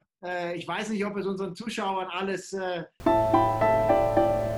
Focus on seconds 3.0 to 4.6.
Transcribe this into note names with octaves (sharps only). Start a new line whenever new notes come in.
A2 E5 A5
A2 G5 B5
A3 E5 A5
A2 D5 G5
A2 D5 G5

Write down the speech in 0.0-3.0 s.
äh, ich weiß nicht, ob es unseren Zuschauern alles äh,